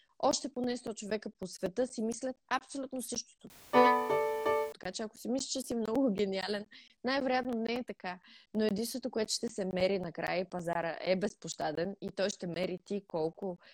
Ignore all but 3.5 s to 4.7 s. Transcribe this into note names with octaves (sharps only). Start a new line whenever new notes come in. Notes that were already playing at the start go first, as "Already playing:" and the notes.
B3 A4 D5
A4 D5
A4 D5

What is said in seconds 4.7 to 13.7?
Така че ако си мислиш, че си много гениален, най-вероятно не е така. Но единството, което ще се мери накрая и пазара е безпощаден и той ще мери ти колко